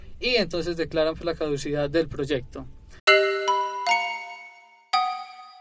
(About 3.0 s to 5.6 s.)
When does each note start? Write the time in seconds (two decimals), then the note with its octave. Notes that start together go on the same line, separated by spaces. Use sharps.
3.07 G4 D#5 E6 F#6 C7 F#7
3.48 B5
3.87 F5 A#5 C#7
4.93 F#5 G5 D#6